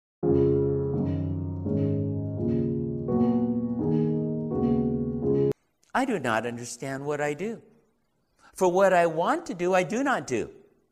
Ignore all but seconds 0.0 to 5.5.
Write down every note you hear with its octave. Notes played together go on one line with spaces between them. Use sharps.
F2 C#3 F3 G#3
F#2 D#3 F#3 C#4
G#2 D#3 G#3 C#4
D#2 C#3 F3
A#2 F#3 B3 F#4
D#3 A#3 D#4 G#4
D#2 C#3 G#3 B3 F#4
C#3 F3 G#3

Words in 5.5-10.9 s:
I do not understand what I do. For what I want to do, I do not do.